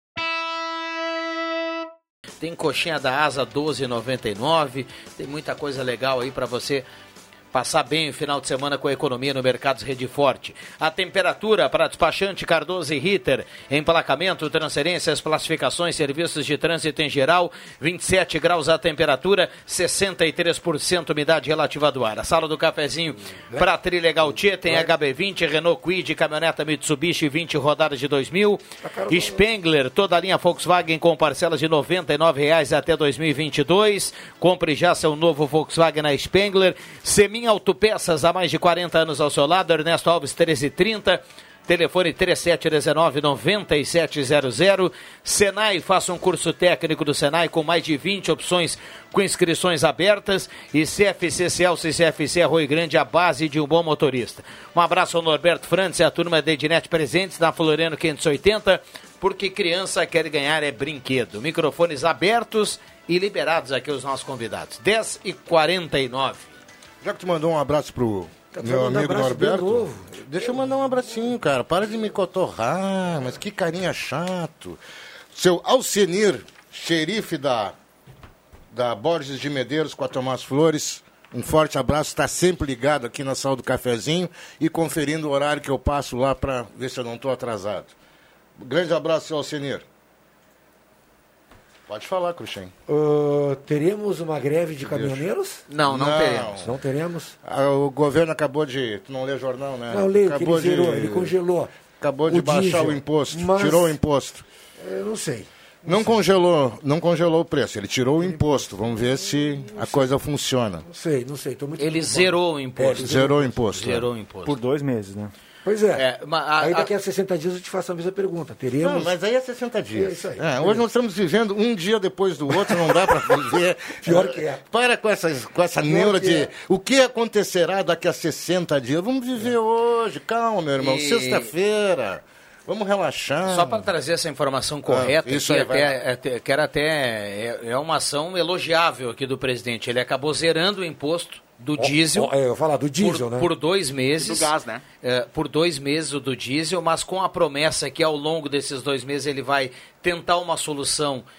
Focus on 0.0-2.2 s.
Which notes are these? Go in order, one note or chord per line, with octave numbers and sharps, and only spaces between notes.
E4 E5